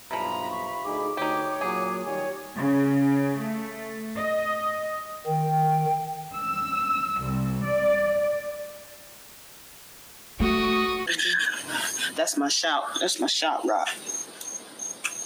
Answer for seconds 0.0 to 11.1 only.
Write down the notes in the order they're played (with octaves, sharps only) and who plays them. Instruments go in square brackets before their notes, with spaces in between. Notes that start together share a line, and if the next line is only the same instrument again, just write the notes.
[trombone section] B1 G2 [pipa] C3 F3 [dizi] A#5 [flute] B5
[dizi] C#6
[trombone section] D2 D#4 G#4 [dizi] D6
[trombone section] D2 [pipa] D#4 G4 [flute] C#5
[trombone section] A#2 F#3 [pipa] G#4
[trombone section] D#3 F#3 G3 [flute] C#5 [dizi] G#5
[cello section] C#3
A3
D#5
[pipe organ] D#3 [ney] G5
[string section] E6
C2
D5
[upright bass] A3 [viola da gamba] F#4 [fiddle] C#6 D#6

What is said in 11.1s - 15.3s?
we do. That's my shout. That's my shout rock.